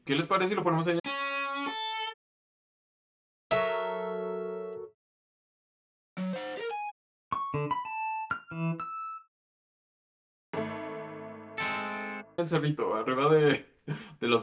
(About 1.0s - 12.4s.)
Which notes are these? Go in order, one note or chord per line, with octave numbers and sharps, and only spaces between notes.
C#4
A4
F#3 A4 A#4 E5
F#3
C5 F#5
G4 A#4
G#5
C#6
D3
B5
A5
F6
E3
E6
G#1 A3
G#3 C4 A4